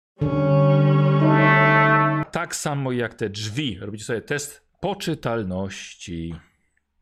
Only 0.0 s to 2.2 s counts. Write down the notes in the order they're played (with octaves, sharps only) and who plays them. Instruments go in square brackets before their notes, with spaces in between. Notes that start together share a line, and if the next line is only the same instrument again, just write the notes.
[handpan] D3 [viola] G3 C#4
[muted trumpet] A3 [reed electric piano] D#4